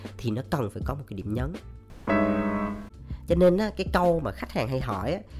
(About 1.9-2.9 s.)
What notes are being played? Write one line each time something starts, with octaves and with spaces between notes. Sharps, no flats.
G2 G#3 D#4 C#5 E5